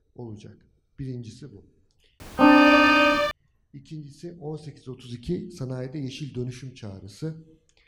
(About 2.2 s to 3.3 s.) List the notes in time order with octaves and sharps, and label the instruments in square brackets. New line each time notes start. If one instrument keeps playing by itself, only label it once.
[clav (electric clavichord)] C4 D4 [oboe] D#4 [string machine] D5